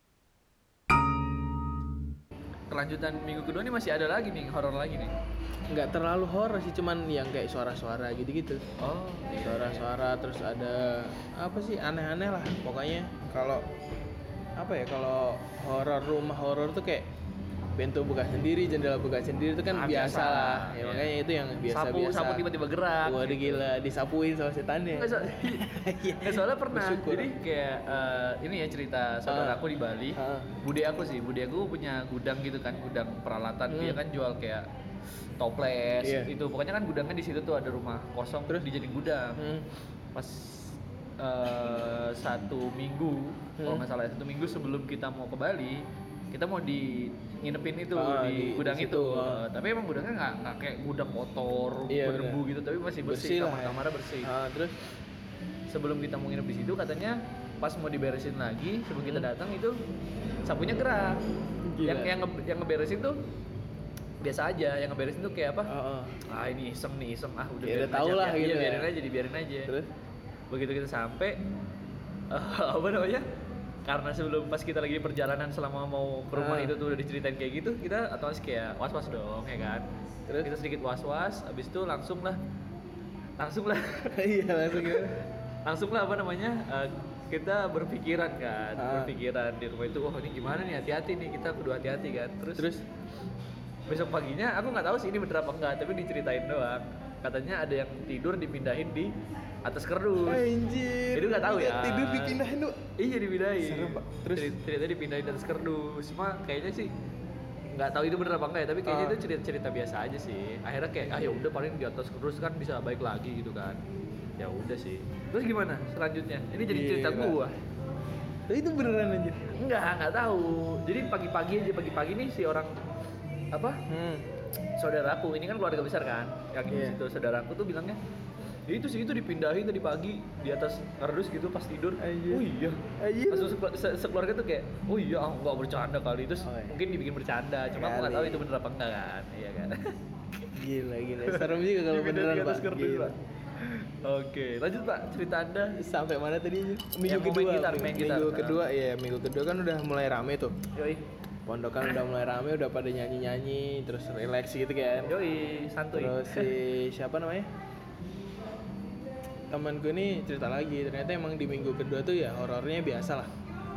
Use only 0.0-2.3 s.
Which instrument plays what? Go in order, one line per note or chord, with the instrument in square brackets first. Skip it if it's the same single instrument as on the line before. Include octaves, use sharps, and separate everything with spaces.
[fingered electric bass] D2 C#3 [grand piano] A#5 D#6 D7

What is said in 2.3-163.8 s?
kelanjutan minggu kedua ini masih ada lagi nih horor lagi nih. nggak terlalu horor sih cuman yang kayak suara-suara gitu gitu Oh. suara-suara terus ada apa sih aneh-aneh lah pokoknya kalau apa ya kalau horor rumah horor tuh kayak pintu buka sendiri jendela buka sendiri itu kan Ah, biasa, biasa, lah ya, iya. makanya itu yang biasa sapu biasa sapu tiba-tiba gerak. Waduh gila disapuin sama setannya Nggak, so- nggak, soalnya pernah. Bersyukur. Jadi kayak eh, ini ya cerita saudara Ah. aku di Bali. Ah. Bude aku sih, bude aku punya gudang gitu kan, gudang peralatan. Hmm. Dia kan jual kayak toples Iya. itu. Pokoknya kan gudangnya di situ tuh ada rumah kosong Terus? dijadiin gudang. Hmm. Pas eh, satu minggu, kalau Hmm. nggak salah satu minggu sebelum kita mau ke Bali, kita mau di nginepin itu Ah, di, di- gudang di itu. ah. Eh, tapi emang gudangnya nggak nggak kayak gudang kotor, Iya, berdebu gitu, tapi masih bersih, bersih ya. kamar-kamarnya bersih Ah, terus sebelum kita mau nginep di situ katanya pas mau diberesin lagi sebelum kita Hmm. datang itu sapunya gerak Gila. yang yang nge- yang ngeberesin tuh biasa aja yang ngeberesin tuh kayak apa oh, oh. ah ini iseng nih iseng ah udah Ya, biarin aja, lah Iya, gitu ya. biarin aja dibiarin aja terus begitu kita sampai apa namanya karena sebelum pas kita lagi di perjalanan selama mau ke rumah Ah. itu tuh udah diceritain kayak gitu kita otomatis kayak was was dong ya kan? Terus? kita sedikit was was abis itu langsung lah. Langsung lah. Iya langsung langsung lah apa namanya eh, kita berpikiran kan Ah. berpikiran di rumah itu oh ini gimana nih? Hati-hati nih kita kudu hati-hati kan? Terus, terus? besok paginya aku nggak tahu sih ini bener apa enggak tapi diceritain doang katanya ada yang tidur dipindahin di atas kerdus anjir Itu nggak tahu ya. tidur dipindahin tuh iya dipindahin Serem, Pak. Terus? Ceritanya dipindahin di atas kerdus cuma kayaknya sih nggak tahu itu bener apa enggak ya tapi kayaknya Ah. itu cerita cerita biasa aja sih akhirnya kayak ah ya udah paling di atas kerdus kan bisa baik lagi gitu kan ya udah sih terus gimana selanjutnya ini jadi cerita Gila. gua Tapi itu beneran anjir Enggak, nggak tahu. Jadi pagi-pagi aja pagi-pagi nih si orang apa? hmm. Saudaraku, ini kan keluarga besar kan. Yang di Iya. situ saudaraku tuh bilangnya "Ya itu sih itu dipindahin tadi pagi di atas kardus gitu pas tidur. Oh iya. Langsung sekelu- se- sekeluarga tuh kayak, oh iya, ah, nggak bercanda kali. Terus Oh, iya. mungkin dibikin bercanda. Cuma aku nggak tahu itu bener apa enggak kan. Iya kan. Gila gila serem juga kalau beneran pak kardus, Gila. Pak. Oke, lanjut Pak cerita Anda. Sampai mana tadi? Minggu mau kedua. main gitar, main gitar. Minggu Ah. kedua ya, minggu kedua kan udah mulai rame tuh. Yoi. Pondokan udah mulai rame udah pada nyanyi nyanyi terus relax gitu kan Yoi, santuy. terus si siapa namanya temanku ini cerita lagi ternyata emang di minggu kedua tuh ya horornya biasa lah